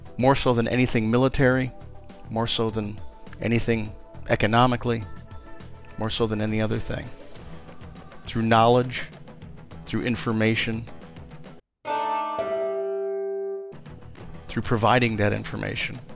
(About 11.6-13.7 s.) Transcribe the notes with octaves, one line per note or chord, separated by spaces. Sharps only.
A3 D4 D#4
G3 E5